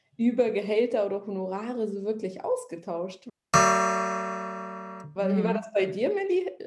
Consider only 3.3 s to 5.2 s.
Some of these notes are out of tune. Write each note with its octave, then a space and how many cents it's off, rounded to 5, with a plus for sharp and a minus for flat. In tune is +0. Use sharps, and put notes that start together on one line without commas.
F#3 +40 A3 +45 D5 +15